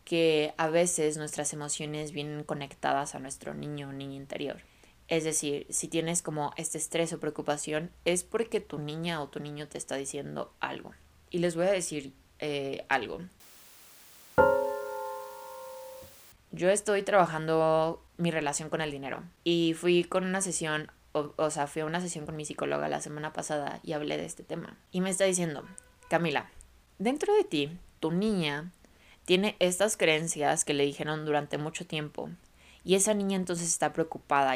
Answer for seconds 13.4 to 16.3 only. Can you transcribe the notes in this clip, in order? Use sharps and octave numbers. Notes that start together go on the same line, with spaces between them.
G#4 C5 C#5 A5 A#5 F6